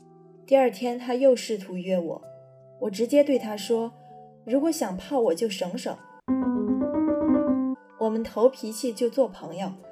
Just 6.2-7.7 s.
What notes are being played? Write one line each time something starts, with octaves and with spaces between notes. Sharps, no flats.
C4
B3
G#3
C4
D4
D#4
D4
D#4
C4
D4
C4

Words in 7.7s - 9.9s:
我们投脾气就做朋友，